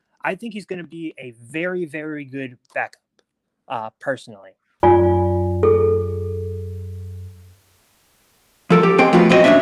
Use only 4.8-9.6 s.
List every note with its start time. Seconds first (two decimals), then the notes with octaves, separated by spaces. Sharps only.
4.83 F#2 F4 D5 G#5
5.63 G#4 A4
8.70 F3 A4 A#4
8.83 G4
8.98 G#2 G#3 C4 G5 C6
9.13 F3 A3 B3 F4 F#4
9.30 F#2 C4 E4 F#4 D#5
9.44 D#2 A#2 G3 C#4 D4 E5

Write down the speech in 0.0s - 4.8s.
I think he's going to be a very, very good backup, uh, personally.